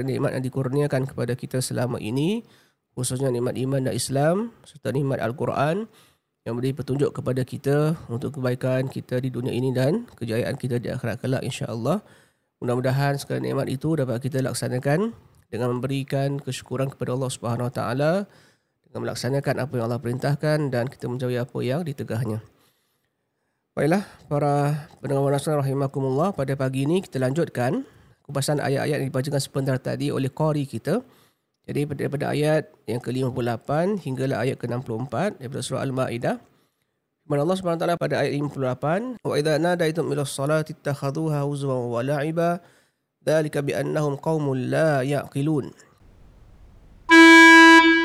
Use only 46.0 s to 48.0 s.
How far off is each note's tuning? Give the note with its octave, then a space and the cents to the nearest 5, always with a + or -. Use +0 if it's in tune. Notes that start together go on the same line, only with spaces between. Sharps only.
E4 -5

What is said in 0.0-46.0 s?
nikmat yang dikurniakan kepada kita selama ini, khususnya nikmat iman dan Islam serta nikmat Al-Quran yang memberi petunjuk kepada kita untuk kebaikan kita di dunia ini dan kejayaan kita di akhirat kelak insya-Allah. Mudah-mudahan segala nikmat itu dapat kita laksanakan dengan memberikan kesyukuran kepada Allah Subhanahu Wa Taala dengan melaksanakan apa yang Allah perintahkan dan kita menjauhi apa yang ditegahnya. Baiklah para pendengar nasional rahimakumullah pada pagi ini kita lanjutkan kupasan ayat-ayat yang dibacakan sebentar tadi oleh qari kita. Jadi daripada ayat yang ke-58 hinggalah ayat ke-64 daripada surah Al-Maidah. Firman Allah taala pada ayat 58, "Wa idza nadaitum ila sholati ittakhadhuha huzwan wa la'iba, dzalika bi annahum qaumun la yaqilun."